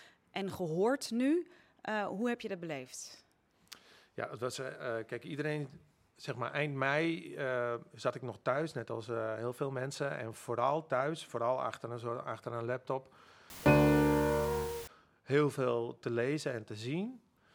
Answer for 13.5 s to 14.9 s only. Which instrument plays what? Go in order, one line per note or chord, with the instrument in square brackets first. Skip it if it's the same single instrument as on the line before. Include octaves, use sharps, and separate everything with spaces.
[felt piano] D2 D3 D#7 [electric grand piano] D4 [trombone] A#4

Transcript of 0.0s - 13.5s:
en gehoord nu. Hoe heb je dat beleefd? Ja, het was, uh, kijk, iedereen, zeg maar eind mei uh, zat ik nog thuis, net als heel veel mensen. En vooral thuis, vooral achter een, achter een laptop,